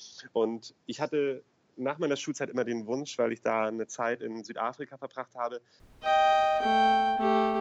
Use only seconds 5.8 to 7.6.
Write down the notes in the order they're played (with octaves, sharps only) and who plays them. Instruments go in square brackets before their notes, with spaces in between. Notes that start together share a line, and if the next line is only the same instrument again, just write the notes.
[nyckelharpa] D#5 G5
A3 G5
A3 G4